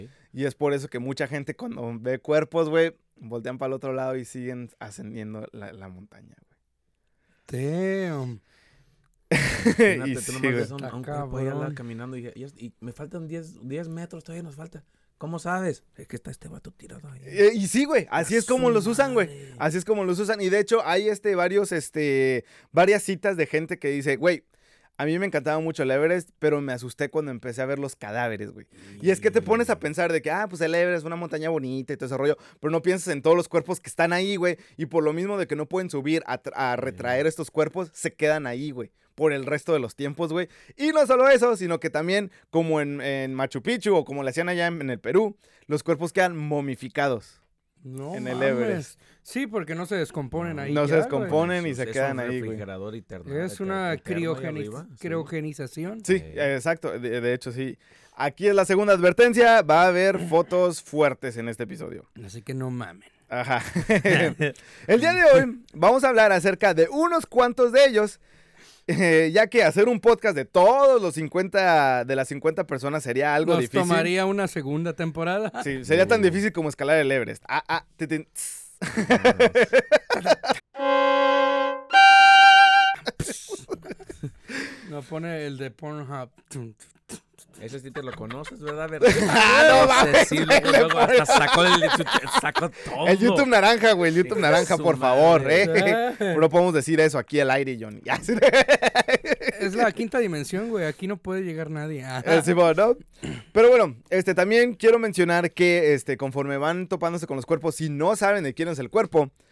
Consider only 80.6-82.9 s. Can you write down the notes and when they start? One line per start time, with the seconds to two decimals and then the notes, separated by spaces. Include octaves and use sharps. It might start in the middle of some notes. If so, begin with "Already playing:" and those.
80.78 C#4 C5
81.94 G5 F6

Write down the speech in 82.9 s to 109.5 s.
Nos pone el de Pornhub. Ese sí te lo conoces, ¿verdad? Ah, no mames, Ese sí, luego, luego hasta sacó, el, sacó todo. El YouTube naranja, güey. El YouTube naranja, por favor. Eh. No podemos decir eso aquí al aire, Johnny. Sí. Es la quinta dimensión, güey. Aquí no puede llegar nadie. Eh, Simón, ¿no? Pero bueno, este también quiero mencionar que este conforme van topándose con los cuerpos, si no saben de quién es el cuerpo,